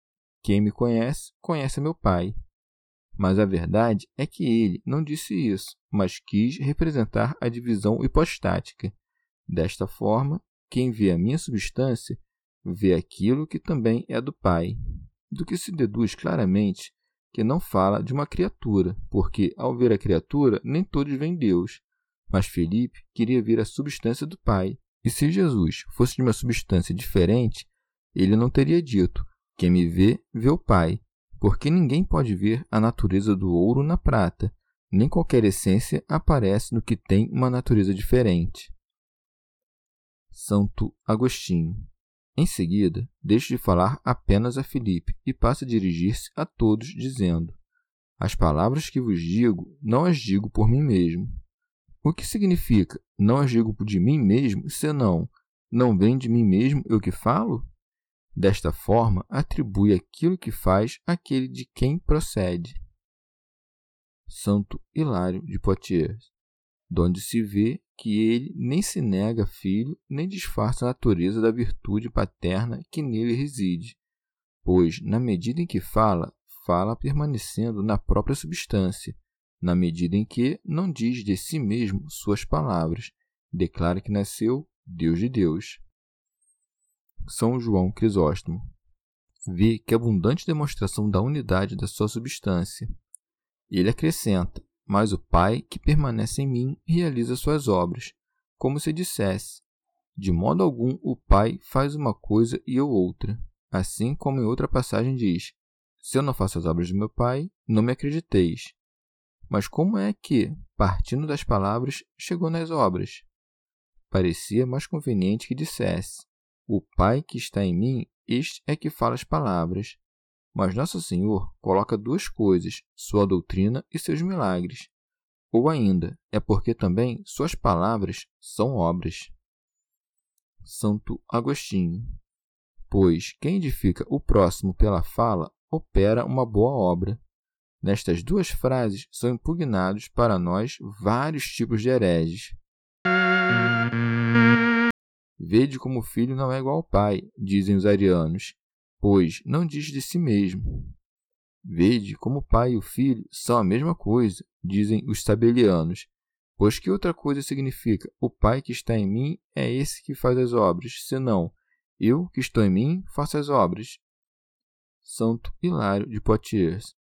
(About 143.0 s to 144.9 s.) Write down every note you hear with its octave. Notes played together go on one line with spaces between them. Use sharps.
F#3 F5
A#2
A#2
A#3